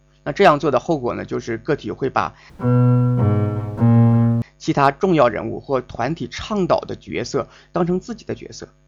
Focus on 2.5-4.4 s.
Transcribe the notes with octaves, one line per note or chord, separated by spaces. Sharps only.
B2
G#2
A#2